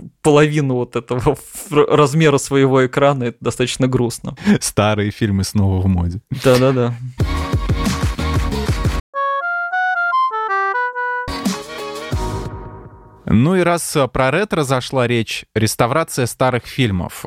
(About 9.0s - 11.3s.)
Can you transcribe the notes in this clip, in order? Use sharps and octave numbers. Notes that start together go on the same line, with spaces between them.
C#5
F5
F#5
F5
C6
A4
G4
B4
B4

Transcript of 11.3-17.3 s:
Ну и раз э, про ретро зашла речь, реставрация старых фильмов.